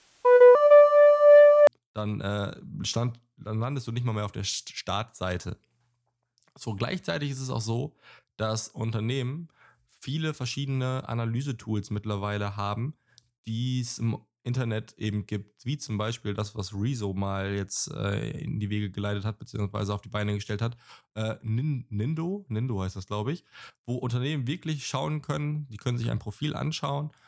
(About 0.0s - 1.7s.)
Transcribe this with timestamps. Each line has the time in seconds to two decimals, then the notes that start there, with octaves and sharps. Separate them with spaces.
0.25 B4
0.40 B4
0.55 D5
0.70 D5